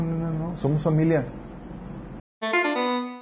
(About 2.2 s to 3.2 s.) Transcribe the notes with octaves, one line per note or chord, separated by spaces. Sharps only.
A3
F4
D4
B3